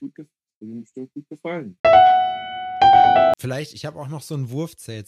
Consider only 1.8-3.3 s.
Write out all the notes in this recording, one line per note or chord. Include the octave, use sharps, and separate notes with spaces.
E5
F#5
G5
F#5
F#5
E5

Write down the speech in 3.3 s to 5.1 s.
Vielleicht, ich habe auch noch so ein Wurfzelt.